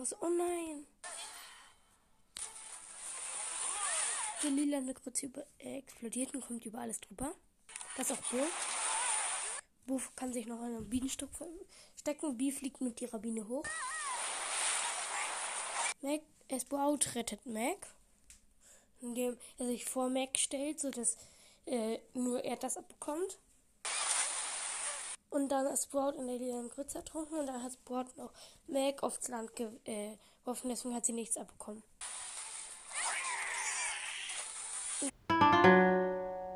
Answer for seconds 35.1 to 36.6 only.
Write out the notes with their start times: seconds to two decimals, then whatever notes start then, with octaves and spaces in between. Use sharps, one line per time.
35.30 E4
35.41 D4
35.52 F4
35.64 F#3